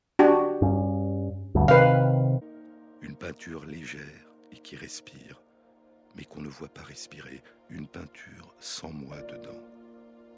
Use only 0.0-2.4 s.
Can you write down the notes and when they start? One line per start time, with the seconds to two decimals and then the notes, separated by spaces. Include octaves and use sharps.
0.19 D4 F#4 G4
0.62 G2 C#4
1.55 D2 G2
1.68 C3 D#3 B4 F5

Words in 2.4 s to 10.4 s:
Une peinture légère et qui respire, mais qu'on ne voit pas respirer. Une peinture sans moi dedans.